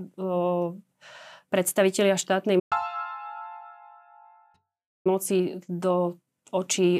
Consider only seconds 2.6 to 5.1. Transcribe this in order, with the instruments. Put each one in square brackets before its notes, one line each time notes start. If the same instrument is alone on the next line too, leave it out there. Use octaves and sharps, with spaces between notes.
[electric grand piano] F5 G#5 A5 C6 E6 F6